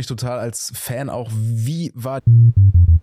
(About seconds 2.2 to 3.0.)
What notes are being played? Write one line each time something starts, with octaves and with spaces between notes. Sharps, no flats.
A#2
G2
F2
E2